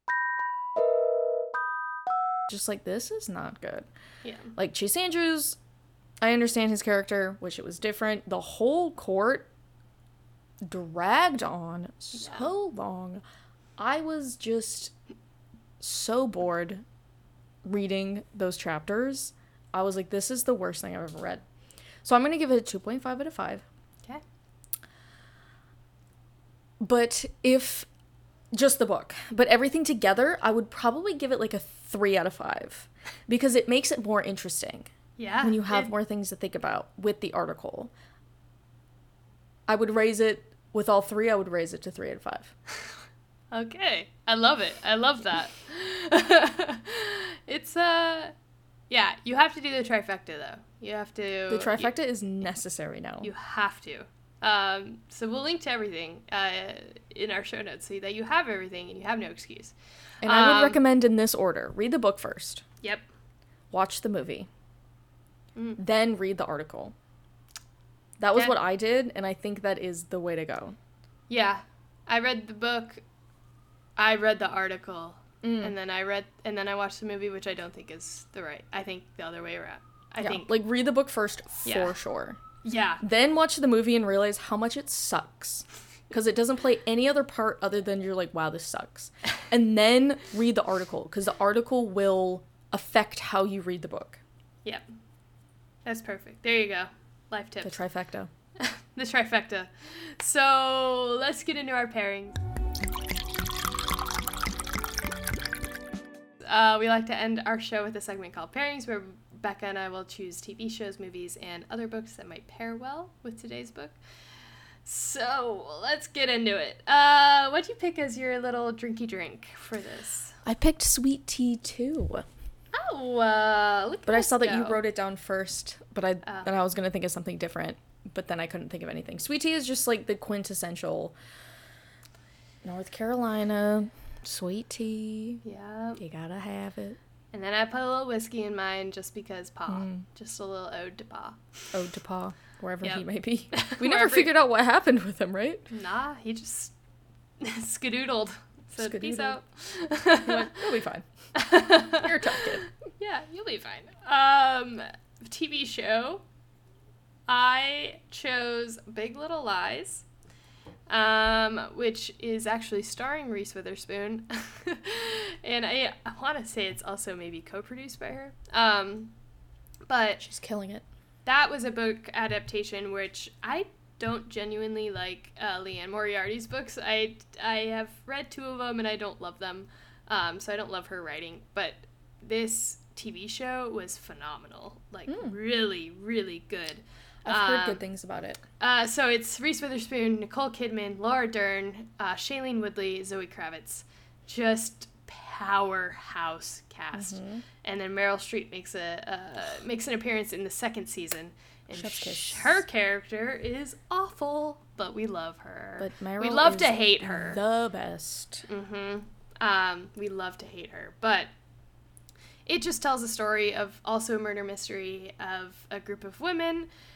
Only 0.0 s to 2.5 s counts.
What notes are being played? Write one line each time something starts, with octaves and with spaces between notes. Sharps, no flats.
B5 G6 A#6
B5
A#4 B4 D#5 E5
B5 D#6 G6
F#5 E6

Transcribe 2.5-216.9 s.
just like this is not good Yeah. like Chase Andrews, I understand his character, wish it was different. The whole court dragged on so long. I was just so bored reading those chapters. I was like, this is the worst thing I've ever read. So I'm gonna give it a 2.5 out of 5. Okay. But if just the book, but everything together, I would probably give it like a 3 out of 5 because it makes it more interesting Yeah. when you have more things to think about with the article. I would raise it with all three, I would raise it to 3 out of 5. Okay. I love it. I love that. it's uh yeah, you have to do the trifecta though. You have to The trifecta is necessary now. You, you have to. Um, so we'll link to everything uh, in our show notes so that you have everything and you have no excuse. and I would um, recommend in this order read the book first, Yep. watch the movie, Mm. then read the article. That was Okay. what I did, and I think that is the way to go. Yeah. I read the book. I read the article. Mm. And then I read and then I watched the movie, which I don't think is the right. I think the other way around. I Yeah, think like read the book first for Yeah. sure. yeah. Then watch the movie and realize how much it sucks. Because it doesn't play any other part other than you're like, wow, this sucks. And then read the article, because the article will affect how you read the book. Yep. That's perfect. There you go. Life tips. The trifecta. the trifecta. So let's get into our pairing. Uh, we like to end our show with a segment called Pairings, where Bekah and I will choose TV shows, movies, and other books that might pair well with today's book. So let's get into it. Uh, what'd you pick as your little drinky drink for this? I picked sweet tea too. Oh, uh. But I saw us that you wrote it down first, but I Oh. then I was gonna think of something different, but then I couldn't think of anything. Sweet tea is just like the quintessential North Carolina, sweet tea. Yeah. You gotta have it. And then I put a little whiskey in mine just because Pa. Mm. Just a little ode to Pa. Ode to Pa, wherever he Yep. may be. We never figured out what happened with him, right? Nah, he just skedoodled. Said, peace out. He You'll be fine. You're a tough kid. yeah, you'll be fine. Um, TV show. I chose Big Little Lies, um, which is actually starring Reese Witherspoon, and I, I want to say it's also maybe co-produced by her. Um, but She's killing it. that was a book adaptation which I don't genuinely like uh, Liane Moriarty's books. I I have read two of them and I don't love them, um, so I don't love her writing. But this TV show was phenomenal, like Mm. really really good. I've heard Um, good things about it. Uh, so it's Reese Witherspoon, Nicole Kidman, Laura Dern, uh, Shailene Woodley, Zoe Kravitz, just powerhouse cast. Mhm. And then Meryl Streep makes a uh, makes an appearance in the second season, and sh- her character is awful, but we love her. But Meryl we love to hate her. The best. Mm-hmm. Um, we love to hate her, but it just tells a story of also a murder mystery of a group of women